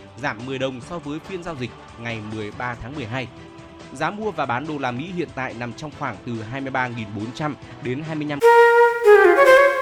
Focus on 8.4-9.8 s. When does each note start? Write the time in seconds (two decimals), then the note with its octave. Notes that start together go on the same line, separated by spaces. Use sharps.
8.42 A#4
9.05 G#4
9.15 G4
9.25 F4
9.36 C#5
9.46 C5
9.57 C#5